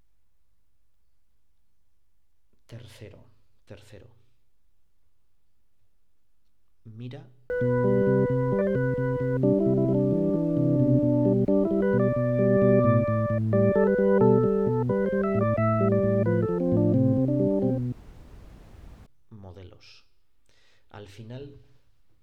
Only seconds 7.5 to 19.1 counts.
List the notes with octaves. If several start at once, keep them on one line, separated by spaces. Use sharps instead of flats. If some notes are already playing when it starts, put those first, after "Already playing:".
Already playing: B4
B2
G3
C3
C3
G3
D5
C5
C3 B4
C3
C3
G3 D4
E4
C3
E4
G3
D4
E3
E3
C3
B2
B2
G3
G3 D4
E4
G3
B4
B2
D5
B2
G3
B2
A2
A2
A2
G3 D5
G3 A4
B4
G3
B2 A4
G3
B2
G3 B4
C5
G3
E5
A2
D5
A2 E5
G3
D5
A2
F3 B4
A4
F3
C4
A2
D4
C3 C4
C3
D4
G3
B2 C4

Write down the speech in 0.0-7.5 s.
Tercero, tercero. Mira